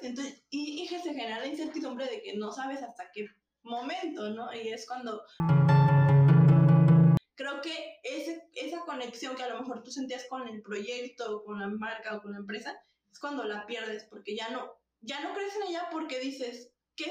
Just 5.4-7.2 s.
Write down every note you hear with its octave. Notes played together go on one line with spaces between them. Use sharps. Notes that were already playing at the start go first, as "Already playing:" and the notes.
Already playing: E3 A5
C#3
C#3 A5
C#3
C#3
E3
E3
E3
E3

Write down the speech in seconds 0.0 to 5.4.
Entonces, y, y se genera la incertidumbre de que no sabes hasta qué momento, ¿no? Y es cuando